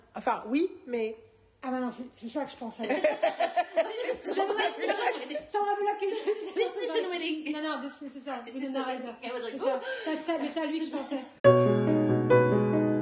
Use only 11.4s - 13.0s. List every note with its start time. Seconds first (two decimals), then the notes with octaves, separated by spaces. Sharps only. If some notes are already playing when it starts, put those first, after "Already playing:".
11.44 B2 C#5
11.66 G#3
11.87 D#4
12.09 B2
12.30 B2 B4
12.52 G#3
12.73 D#4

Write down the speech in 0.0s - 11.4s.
Enfin, oui, mais. Ah bah non, c'est ça que je pensais. C'est ça, Winona Ryder. I was like, C'est ça, ça, ça, mais c'est à lui que je pensais.